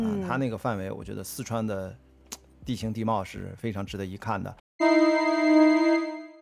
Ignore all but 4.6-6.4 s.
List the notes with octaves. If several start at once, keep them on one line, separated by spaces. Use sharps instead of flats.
D#4 E4 C7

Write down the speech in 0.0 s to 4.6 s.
它那个范围，我觉得四川的地形地貌是非常值得一看的。